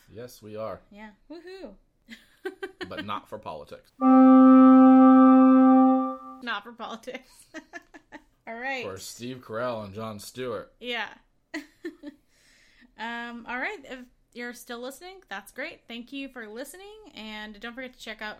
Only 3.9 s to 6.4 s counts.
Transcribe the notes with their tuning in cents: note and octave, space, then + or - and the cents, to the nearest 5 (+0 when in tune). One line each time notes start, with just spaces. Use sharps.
C4 -5 D6 +0